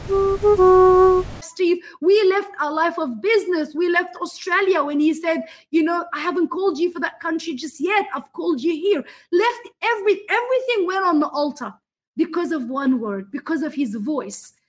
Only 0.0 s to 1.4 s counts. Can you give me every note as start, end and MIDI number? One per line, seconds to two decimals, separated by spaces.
0.09 0.35 67
0.42 0.56 68
0.57 1.19 66